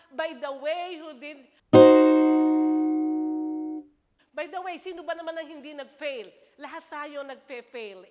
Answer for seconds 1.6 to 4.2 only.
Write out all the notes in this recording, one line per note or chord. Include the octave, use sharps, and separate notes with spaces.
D#4 F#4 C5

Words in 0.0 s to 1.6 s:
by the way who did,